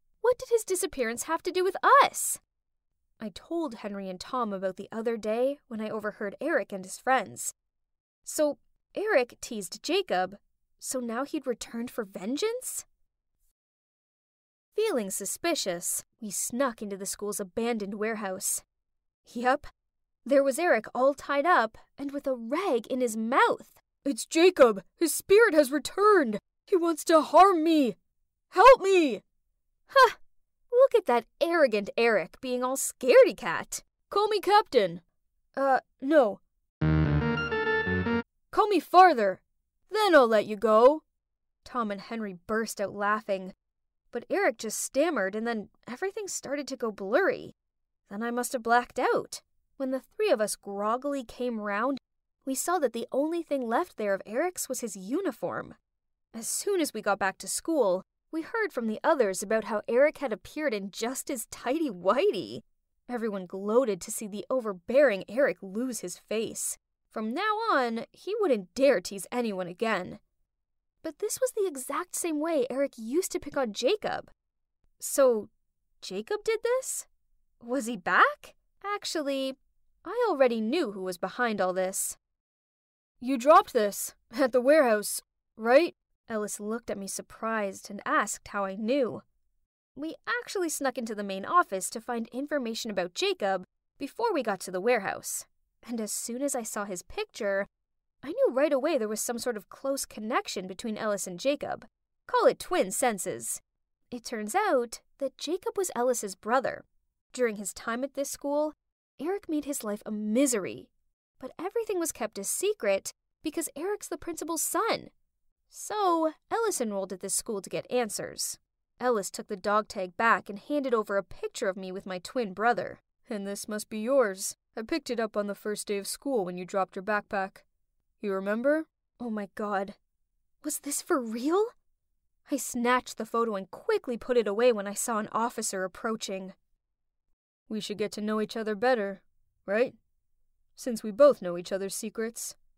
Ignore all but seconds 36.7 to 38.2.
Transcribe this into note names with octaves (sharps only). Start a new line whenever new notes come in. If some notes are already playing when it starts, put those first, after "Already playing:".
D#2
D2
A#3
F6
A4
A4
F#2
A#3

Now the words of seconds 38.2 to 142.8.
Call me Father. Then I'll let you go. Tom and Henry burst out laughing. But Eric just stammered, and then everything started to go blurry. Then I must have blacked out. When the three of us groggily came round, we saw that the only thing left there of Eric's was his uniform. As soon as we got back to school, we heard from the others about how Eric had appeared in just his tidy whitey. Everyone gloated to see the overbearing Eric lose his face. From now on, he wouldn't dare tease anyone again. But this was the exact same way Eric used to pick on Jacob. So, Jacob did this? Was he back? Actually, I already knew who was behind all this. You dropped this at the warehouse, right? Ellis looked at me surprised and asked how I knew. We actually snuck into the main office to find information about Jacob before we got to the warehouse. And as soon as I saw his picture, I knew right away there was some sort of close connection between Ellis and Jacob. Call it twin senses. It turns out that Jacob was Ellis's brother. During his time at this school, Eric made his life a misery but everything was kept a secret because Eric's the principal's son. So, Ellis enrolled at this school to get answers. Ellis took the dog tag back and handed over a picture of me with my twin brother. And this must be yours. I picked it up on the first day of school when you dropped your backpack. You remember? Oh my god. Was this for real? I snatched the photo and quickly put it away when I saw an officer approaching. We should get to know each other better, right? since we both know each other's secrets.